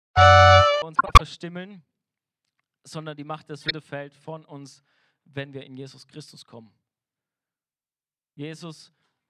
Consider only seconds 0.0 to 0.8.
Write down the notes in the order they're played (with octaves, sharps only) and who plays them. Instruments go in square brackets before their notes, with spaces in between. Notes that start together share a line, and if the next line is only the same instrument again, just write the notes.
[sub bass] F#2 [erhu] D5 [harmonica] F#5 [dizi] E6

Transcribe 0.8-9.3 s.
uns verstimmeln, sondern die Macht der Sünde fällt von uns, wenn wir in Jesus Christus kommen. Jesus